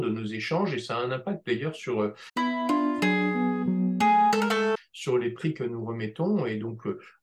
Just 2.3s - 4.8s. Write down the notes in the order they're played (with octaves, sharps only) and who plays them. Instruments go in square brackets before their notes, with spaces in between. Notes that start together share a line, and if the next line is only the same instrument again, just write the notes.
[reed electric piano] B3 [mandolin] E4
[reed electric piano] D4 [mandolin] F4
[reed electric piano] F#3 [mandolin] G#4
[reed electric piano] B3
F#3
[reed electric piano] A3 [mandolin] G#4
[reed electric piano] G#3 [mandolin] A4
[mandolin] A#4
A3 A4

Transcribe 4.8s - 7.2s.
sur les prix que nous remettons. Et donc,